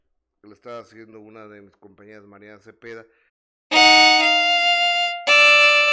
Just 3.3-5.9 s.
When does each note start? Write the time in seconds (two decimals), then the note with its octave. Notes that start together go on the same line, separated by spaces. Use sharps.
3.71 D#4 F#5
4.22 F5
5.27 D5 E6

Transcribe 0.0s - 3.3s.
que le estaba haciendo una de mis compañeras, Mariana Cepeda,